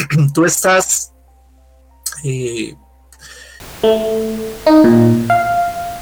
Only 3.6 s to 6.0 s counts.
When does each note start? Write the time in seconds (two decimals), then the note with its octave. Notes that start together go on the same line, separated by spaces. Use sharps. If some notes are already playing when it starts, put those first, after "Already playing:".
3.84 A3
4.67 D#4
4.84 A#2
5.30 F5